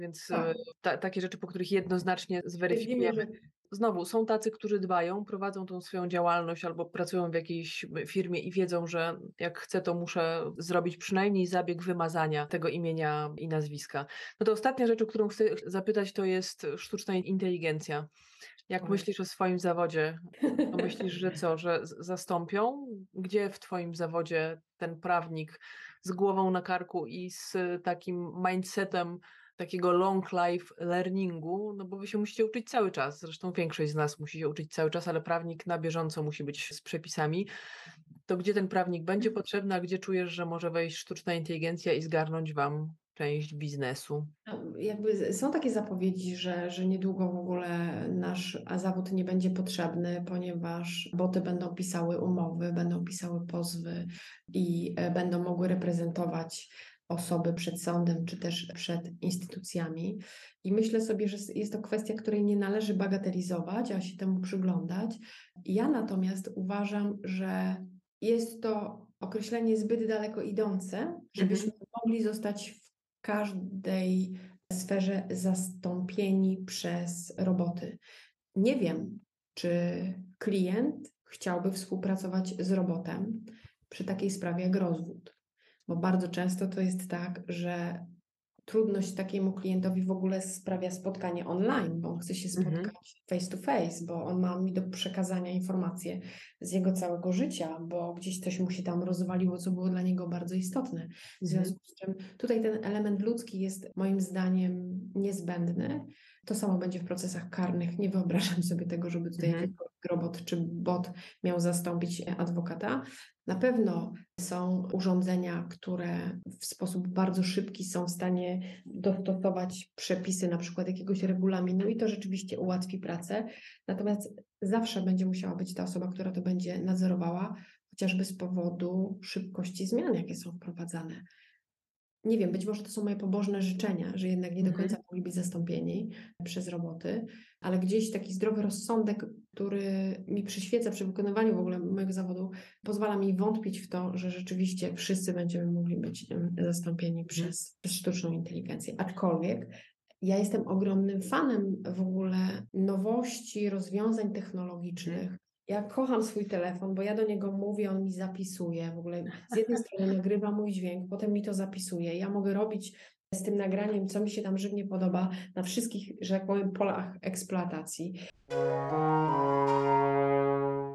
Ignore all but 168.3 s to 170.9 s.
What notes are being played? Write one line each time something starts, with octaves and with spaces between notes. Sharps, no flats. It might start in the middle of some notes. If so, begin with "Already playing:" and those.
C#3 B4
D#5
D#3 F#5
A#5
C#3 B5
A#5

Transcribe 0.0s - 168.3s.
Więc Tak. e, ta, takie rzeczy, po których jednoznacznie zweryfikujemy. Że Znowu, są tacy, którzy dbają, prowadzą tą swoją działalność albo pracują w jakiejś firmie i wiedzą, że jak chcę, to muszę zrobić przynajmniej zabieg wymazania tego imienia i nazwiska. No to ostatnia rzecz, o którą chcę zapytać, to jest sztuczna inteligencja. Jak myślisz o swoim zawodzie? To myślisz, że co, że zastąpią? Gdzie w twoim zawodzie ten prawnik z głową na karku i z takim mindsetem takiego long life learningu, no bo wy się musicie uczyć cały czas, zresztą większość z nas musi się uczyć cały czas, ale prawnik na bieżąco musi być z przepisami, to gdzie ten prawnik będzie potrzebny, a gdzie czujesz, że może wejść sztuczna inteligencja i zgarnąć wam część biznesu? No, Jakby są takie zapowiedzi, że, że niedługo w ogóle nasz zawód nie będzie potrzebny, ponieważ boty będą pisały umowy, będą pisały pozwy i e, będą mogły reprezentować osoby przed sądem czy też przed instytucjami. I myślę sobie, że jest to kwestia, której nie należy bagatelizować, a się temu przyglądać. Ja natomiast uważam, że jest to określenie zbyt daleko idące, żebyśmy mogli zostać w każdej sferze zastąpieni przez roboty. Nie wiem, czy klient chciałby współpracować z robotem przy takiej sprawie jak rozwód, bo bardzo często to jest tak, że trudność takiemu klientowi w ogóle sprawia spotkanie online, bo on chce się Mhm. spotkać face to face, bo on ma mi do przekazania informacje z jego całego życia, bo gdzieś coś mu się tam rozwaliło, co było dla niego bardzo istotne. W związku z czym tutaj ten element ludzki jest moim zdaniem niezbędny. To samo będzie w procesach karnych. Nie wyobrażam sobie tego, żeby tutaj Mhm. jakikolwiek robot czy bot miał zastąpić adwokata. Na pewno są urządzenia, które w sposób bardzo szybki są w stanie dostosować przepisy na przykład jakiegoś regulaminu i to rzeczywiście ułatwi pracę. Natomiast zawsze będzie musiała być ta osoba, która to będzie nadzorowała, chociażby z powodu szybkości zmian, jakie są wprowadzane. Nie wiem, być może to są moje pobożne życzenia, że jednak nie do Mhm. końca mogli być zastąpieni przez roboty, ale gdzieś taki zdrowy rozsądek, który mi przyświeca przy wykonywaniu w ogóle mojego zawodu, pozwala mi wątpić w to, że rzeczywiście wszyscy będziemy mogli być zastąpieni przez, przez sztuczną inteligencję. Aczkolwiek ja jestem ogromnym fanem w ogóle nowości, rozwiązań technologicznych. Ja kocham swój telefon, bo ja do niego mówię, on mi zapisuje. W ogóle z jednej strony nagrywa mój dźwięk, potem mi to zapisuje. Ja mogę robić z tym nagraniem, co mi się tam żywnie podoba na wszystkich, że tak powiem, polach eksploatacji.